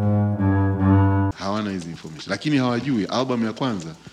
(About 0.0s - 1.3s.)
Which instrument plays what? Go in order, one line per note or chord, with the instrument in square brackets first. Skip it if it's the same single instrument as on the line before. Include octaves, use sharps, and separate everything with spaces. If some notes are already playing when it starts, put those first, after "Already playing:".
Already playing: [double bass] G#2
G2
G2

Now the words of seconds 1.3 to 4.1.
hawana hizi information, lakini hawajui album ya kwanza